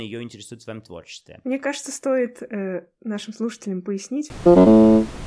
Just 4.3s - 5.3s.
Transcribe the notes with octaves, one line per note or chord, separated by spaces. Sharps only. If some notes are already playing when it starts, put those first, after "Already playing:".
F3
F#2
A2